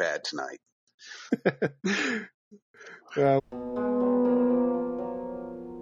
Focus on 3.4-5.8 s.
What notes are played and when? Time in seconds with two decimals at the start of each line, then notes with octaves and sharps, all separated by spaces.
3.52 B2
3.76 B2 G#3
4.00 F#3 G3
4.25 F3 A#3
4.50 F3
4.74 F3
4.98 F#3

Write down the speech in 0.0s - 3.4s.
bad tonight. Uh,